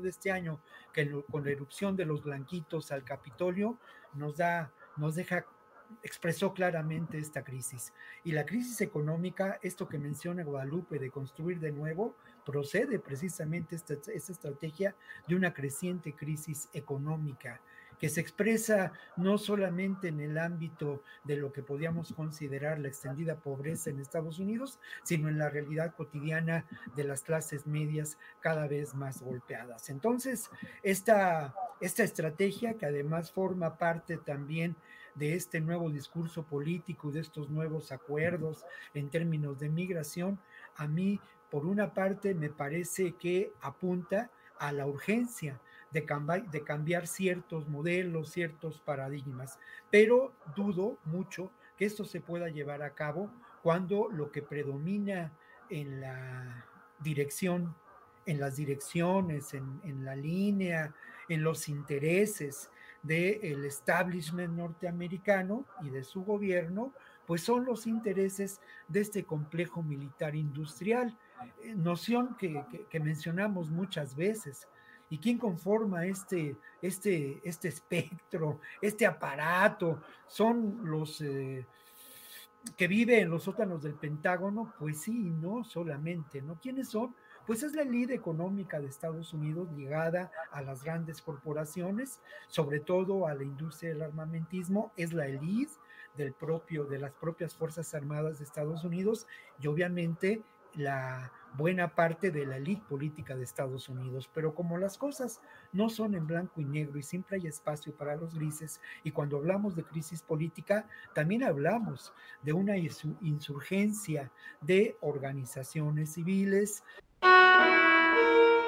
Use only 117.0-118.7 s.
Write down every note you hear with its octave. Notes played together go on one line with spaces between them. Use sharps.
F#4
E4
A#4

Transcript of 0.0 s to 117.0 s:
de este año, que con la erupción de los blanquitos al Capitolio, nos da, nos deja expresó claramente esta crisis. Y la crisis económica, esto que menciona Guadalupe de construir de nuevo, procede precisamente esta, esta estrategia de una creciente crisis económica que se expresa no solamente en el ámbito de lo que podríamos considerar la extendida pobreza en Estados Unidos, sino en la realidad cotidiana de las clases medias cada vez más golpeadas. Entonces, esta, esta estrategia, que además forma parte también de este nuevo discurso político de estos nuevos acuerdos en términos de migración, a mí, por una parte, me parece que apunta a la urgencia de, de cambiar ciertos modelos, ciertos paradigmas, pero dudo mucho que esto se pueda llevar a cabo cuando lo que predomina en la dirección, en las direcciones, en, en la línea, en los intereses del establishment norteamericano y de su gobierno, pues son los intereses de este complejo militar industrial, eh, noción que mencionamos muchas veces, ¿Y quién conforma este, este, este espectro, este aparato? ¿Son los eh, que viven en los sótanos del Pentágono? Pues sí, no solamente, ¿no? ¿Quiénes son? Pues es la elite económica de Estados Unidos ligada a las grandes corporaciones, sobre todo a la industria del armamentismo, es la elite del propio, de las propias Fuerzas Armadas de Estados Unidos y obviamente la buena parte de la elite política de Estados Unidos, pero como las cosas no son en blanco y negro y siempre hay espacio para los grises, y cuando hablamos de crisis política, también hablamos de una insurgencia de organizaciones civiles,